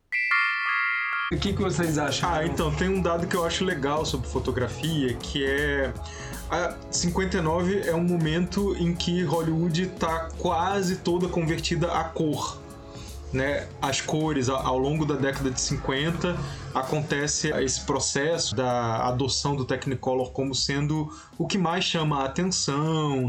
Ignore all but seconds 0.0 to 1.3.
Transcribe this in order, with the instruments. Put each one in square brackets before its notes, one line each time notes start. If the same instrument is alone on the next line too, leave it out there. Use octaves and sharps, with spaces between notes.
[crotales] B6 C7 D7 E7
C#6 D6 F6 A6 A#6 C7
D6 D#6 G#6
F6